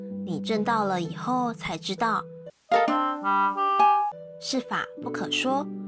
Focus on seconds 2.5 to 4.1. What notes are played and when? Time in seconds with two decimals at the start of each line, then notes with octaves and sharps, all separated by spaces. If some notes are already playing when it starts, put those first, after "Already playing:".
2.72 A4 A#4 D#5 F5
2.88 C4 D4
3.24 G3
3.57 G4
3.79 G#5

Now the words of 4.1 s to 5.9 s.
是法不可说，